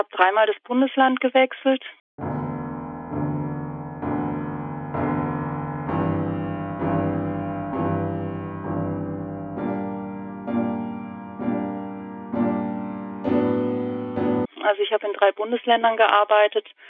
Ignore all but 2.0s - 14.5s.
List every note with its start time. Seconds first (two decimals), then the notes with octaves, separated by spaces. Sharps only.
2.18 E1 D2 D3
3.10 E1 D2 D3
4.02 E1 D2 D3
4.94 E1 D2 D3
5.87 G#1 G2 E3
6.79 G#1 G2 E3
7.71 G#1 G2 E3
8.64 G#1 G2 E3
9.56 A#2 G3 A#3 D4
10.47 A#2 G3 A#3 D4
11.39 A#2 G3 A#3 D4
12.33 A#2 G3 A#3 D4
13.24 A2 F#3 B3 D4
14.16 A2 F#3 B3 D4